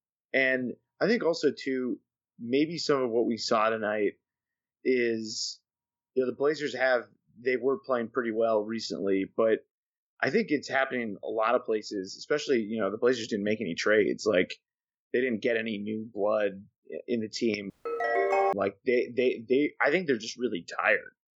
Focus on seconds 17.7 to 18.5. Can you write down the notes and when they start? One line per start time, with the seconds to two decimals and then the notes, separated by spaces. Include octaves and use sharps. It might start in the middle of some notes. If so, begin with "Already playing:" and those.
17.85 A#4
18.00 D5 F5
18.15 G4
18.31 D5 G5 A#5 C#6